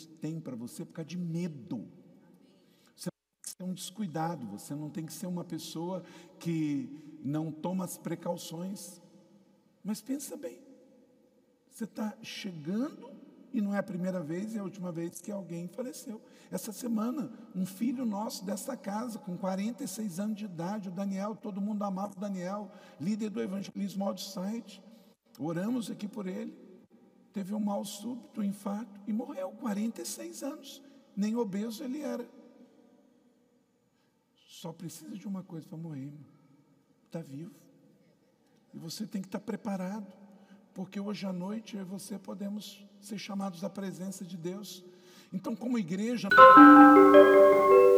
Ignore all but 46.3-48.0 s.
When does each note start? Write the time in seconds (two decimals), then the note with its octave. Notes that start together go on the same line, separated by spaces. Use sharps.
46.31 F#6
46.37 C5 C6 E6
46.57 D4
46.76 D4
46.96 G4
47.14 D5
47.34 G4
47.52 G4
47.71 B4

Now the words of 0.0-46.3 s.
tem para você por causa de medo. Você não tem que ser um descuidado, você não tem que ser uma pessoa que não toma as precauções. Mas pensa bem, você está chegando e não é a primeira vez e a última vez que alguém faleceu. Essa semana, um filho nosso dessa casa, com 46 anos de idade, o Daniel, todo mundo amava o Daniel, líder do evangelismo outside. Oramos aqui por ele. Teve um mal súbito, um infarto e morreu, 46 anos. Nem obeso ele era. Só precisa de uma coisa para morrer, Está vivo. E você tem que estar tá preparado porque hoje à noite eu e você podemos ser chamados à presença de Deus. Então, como igreja,